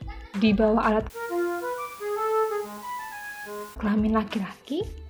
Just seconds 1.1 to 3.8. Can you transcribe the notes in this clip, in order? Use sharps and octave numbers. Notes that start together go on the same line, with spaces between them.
A#4
F4
B4
D6
G#4
A4
G#4
G#3
B5
A5
G#5
G#3